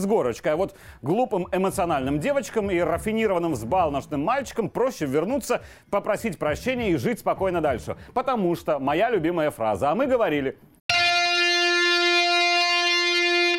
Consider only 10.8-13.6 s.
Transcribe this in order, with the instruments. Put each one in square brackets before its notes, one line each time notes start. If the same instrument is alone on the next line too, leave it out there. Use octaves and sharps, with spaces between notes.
[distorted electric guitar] F4 F5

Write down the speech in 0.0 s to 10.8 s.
горочкой. А вот глупым эмоциональным девочкам и рафинированным взбалношным мальчикам проще вернуться, попросить прощения и жить спокойно дальше. Потому что моя любимая фраза, а мы говорили,